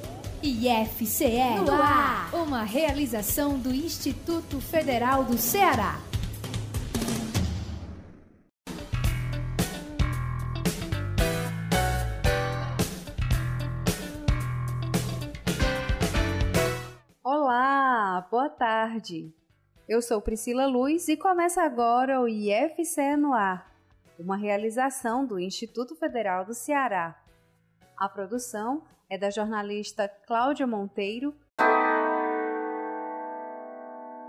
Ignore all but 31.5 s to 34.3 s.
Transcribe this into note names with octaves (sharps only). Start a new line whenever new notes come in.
A3 B3 D#4 G4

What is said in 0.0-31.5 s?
IFCE no ar, uma realização do Instituto Federal do Ceará. Olá, boa tarde. Eu sou Priscila Luz e começa agora o IFCE no ar, uma realização do Instituto Federal do Ceará. A produção é da jornalista Cláudia Monteiro,